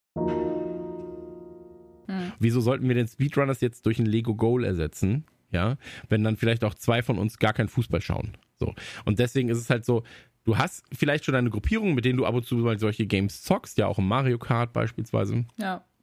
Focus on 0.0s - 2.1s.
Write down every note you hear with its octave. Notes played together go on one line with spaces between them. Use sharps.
F3 A#3 D#4 F#4 A#4